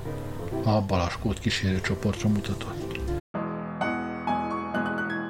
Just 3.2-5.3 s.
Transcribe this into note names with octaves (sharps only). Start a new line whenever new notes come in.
E1 E2 B2 G#3
E1 E2 B2 G#3 F#5
E1 E2 B2 G#3 G#5
C#6
E1 E2 B2 G#3 F#6
F#6
F#6
G#6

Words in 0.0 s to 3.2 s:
A Balaskót kísérő csoportra mutatott.